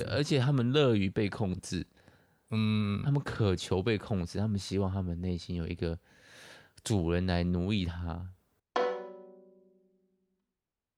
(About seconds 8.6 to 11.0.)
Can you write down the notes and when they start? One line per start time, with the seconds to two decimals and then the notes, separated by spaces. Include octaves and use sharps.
8.76 F#3 G3 B3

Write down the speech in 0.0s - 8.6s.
对，而且他们乐于被控制，嗯，他们渴求被控制，他们希望他们内心有一个主人来奴役他，